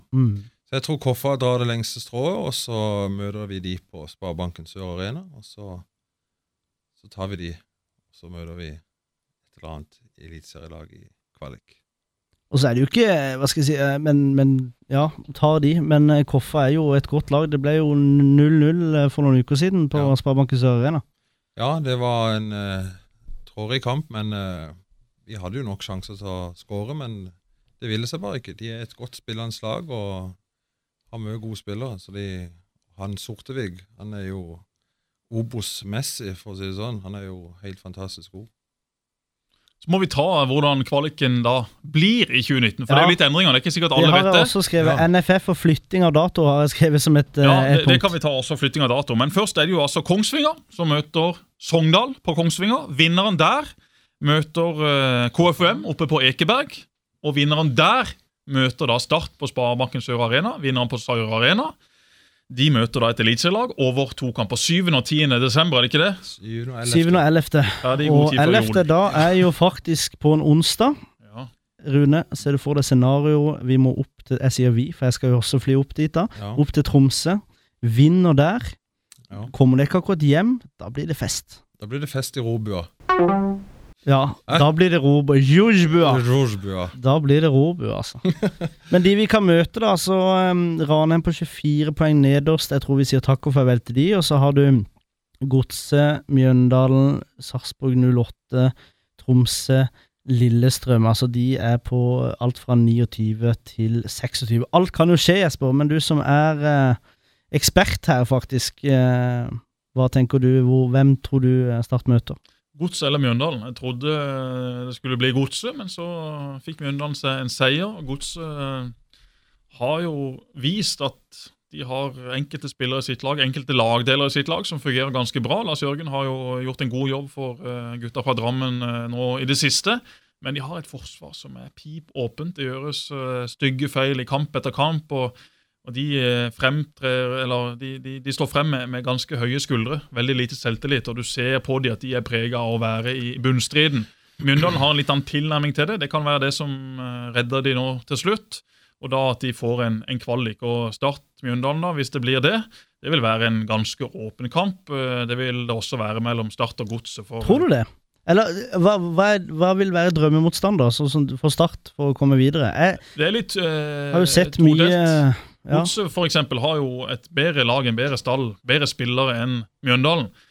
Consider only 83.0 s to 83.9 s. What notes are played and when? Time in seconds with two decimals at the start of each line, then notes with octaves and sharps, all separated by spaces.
83.09 F#4
83.19 F3
83.28 G3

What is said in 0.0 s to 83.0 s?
Mm. Så jeg tror Koffa drar det lengste strået, og så møter vi de på Sparebanken Sør Arena. Og så, så tar vi de, og så møter vi et eller annet eliteserielag i kvalik. Og så er det jo ikke, hva skal jeg si, eh, men, men ja, tar de. Men eh, Koffa er jo et godt lag. Det ble jo 0-0 for noen uker siden på Ja. Sparebanken Sør Arena. Ja, det var en uh, trådig kamp, men eh, vi hadde jo nok sjanser til å skåre. Men det ville seg bare ikke. De er et godt spillende lag og har mye gode spillere. Så de, han Sortevig, han er jo Obos-messig, for å si det sånn. Han er jo helt fantastisk god. Så må vi ta hvordan kvaliken da blir i 2019. For det er jo litt endringer. Det er ikke sikkert Vi alle har vet det. også skrevet Ja. NFF og flytting av dato har jeg skrevet som et, Ja, eh, et det, det kan vi ta også, flytting av dato. Men først er det jo altså Kongsvinger som møter Sogndal på Kongsvinger. Vinneren der møter eh, KFUM oppe på Ekeberg. Og vinneren der møter da Start på Sparebanken Sør Arena. Vinneren på Sør Arena. De møter da et eliteserielag over to kamper. 7. og 10. desember, er det ikke det? Syvende og 7. og 11. Ja, det er god Og tid 11. jul. da er jo faktisk på en onsdag. Ja. Rune, ser du for deg scenarioet Vi må opp til Jeg sier vi, for jeg skal jo også fly opp dit. da Ja. Opp til Tromsø. Vinner der. Ja. Kommer det ikke akkurat hjem, da blir det fest. Da blir det fest i Robua.